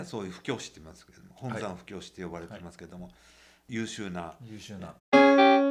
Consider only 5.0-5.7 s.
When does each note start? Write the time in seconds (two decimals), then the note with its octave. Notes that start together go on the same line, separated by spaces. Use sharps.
5.13 C#4 G#4
5.38 G4